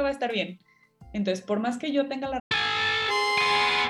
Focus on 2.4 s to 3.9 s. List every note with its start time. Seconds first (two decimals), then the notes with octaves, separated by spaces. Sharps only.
2.52 A4 G#5
3.06 G#4 C6
3.38 B3 G#5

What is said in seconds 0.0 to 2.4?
va a estar bien. Entonces, por más que yo tenga la